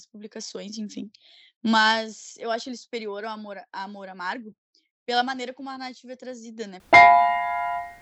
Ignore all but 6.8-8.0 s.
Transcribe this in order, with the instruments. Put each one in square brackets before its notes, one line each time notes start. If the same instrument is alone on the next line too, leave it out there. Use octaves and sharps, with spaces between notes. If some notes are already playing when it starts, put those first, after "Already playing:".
[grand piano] F5 G#5 B5 A#6 C7